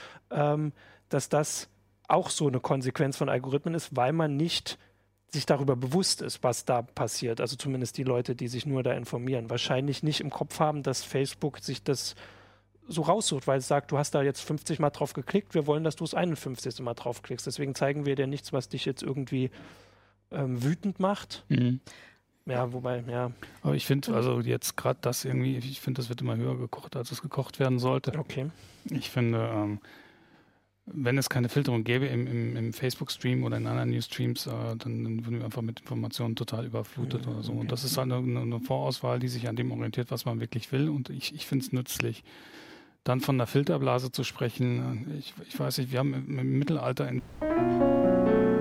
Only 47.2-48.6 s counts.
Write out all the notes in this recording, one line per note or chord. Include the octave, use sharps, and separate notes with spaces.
D#4
E4
B2 F4
C#4
F#3
A3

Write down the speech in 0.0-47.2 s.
ähm, dass das auch so eine Konsequenz von Algorithmen ist, weil man nicht sich darüber bewusst ist, was da passiert. Also zumindest die Leute, die sich nur da informieren. Wahrscheinlich nicht im Kopf haben, dass Facebook sich das so raussucht, weil es sagt, du hast da jetzt 50 Mal drauf geklickt, wir wollen, dass du es 51. Mal draufklickst. Deswegen zeigen wir dir nichts, was dich jetzt irgendwie ähm, wütend macht. Mhm. Ja, wobei, ja. Aber ich finde, also jetzt gerade das irgendwie, ich finde, das wird immer höher gekocht, als es gekocht werden sollte. Okay. Ich finde, ähm, wenn es keine Filterung gäbe im, im, im Facebook-Stream oder in anderen News-Streams, äh, dann, dann, würden wir einfach mit Informationen total überflutet mhm, oder so. Okay. Und das ist halt eine, eine, Vorauswahl, die sich an dem orientiert, was man wirklich will. Und ich, ich finde es nützlich. Dann von der Filterblase zu sprechen, ich, ich weiß nicht, wir haben im Mittelalter in